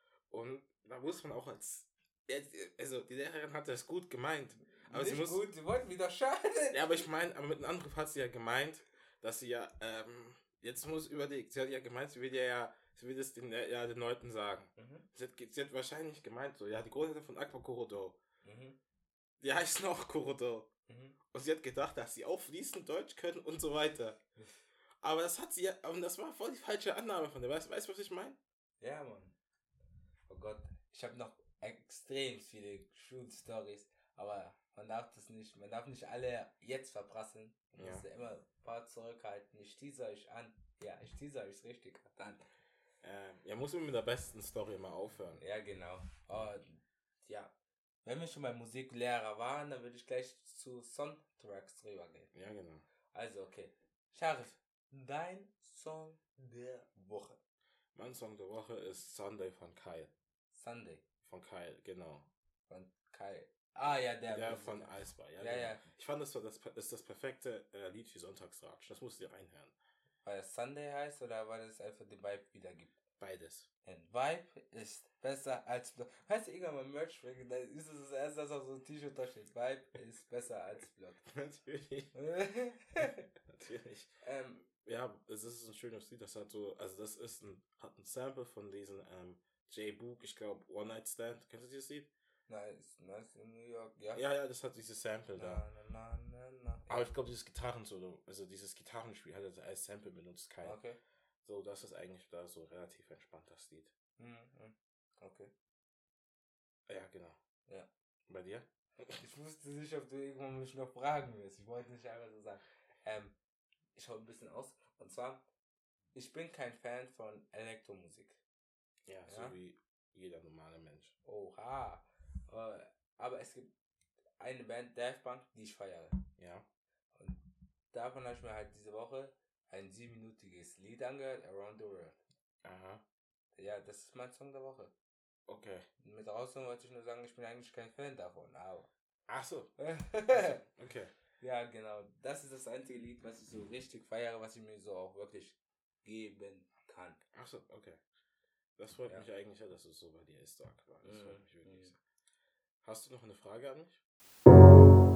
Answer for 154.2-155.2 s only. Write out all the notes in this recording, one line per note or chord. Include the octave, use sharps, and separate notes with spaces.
F#1 F#2 C#3 F#3